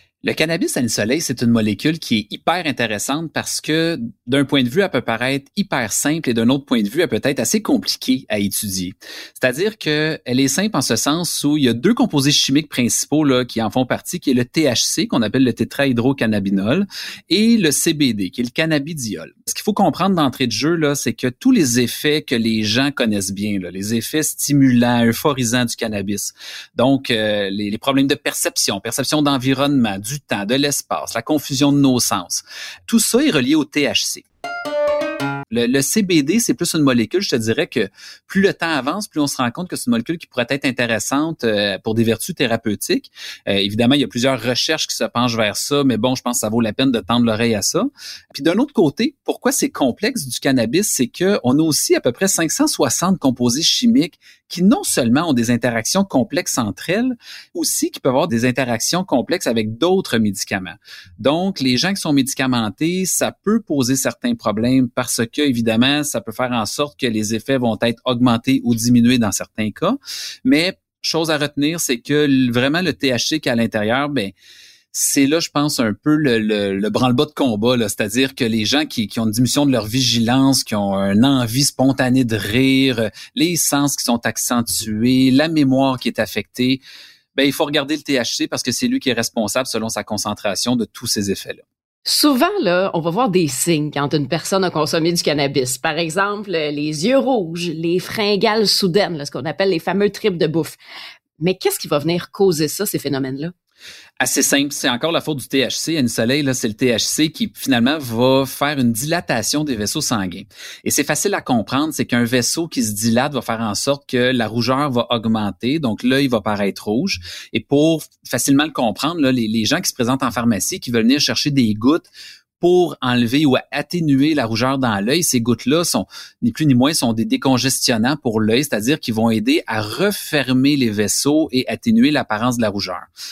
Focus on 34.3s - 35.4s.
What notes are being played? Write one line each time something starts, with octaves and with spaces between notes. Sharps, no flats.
F5
D4
C#5
D#4
C#3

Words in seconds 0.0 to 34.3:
Le cannabis à soleil, c'est une molécule qui est hyper intéressante parce que d'un point de vue, elle peut paraître hyper simple et d'un autre point de vue, elle peut être assez compliquée à étudier. C'est-à-dire qu'elle est simple en ce sens où il y a deux composés chimiques principaux là, qui en font partie, qui est le THC, qu'on appelle le tétrahydrocannabinol, et le CBD, qui est le cannabidiol. Ce qu'il faut comprendre d'entrée de jeu, là, c'est que tous les effets que les gens connaissent bien, les effets stimulants, euphorisants du cannabis, donc euh, les, problèmes de perception, perception d'environnement, temps, de l'espace, la confusion de nos sens. Tout ça est relié au THC.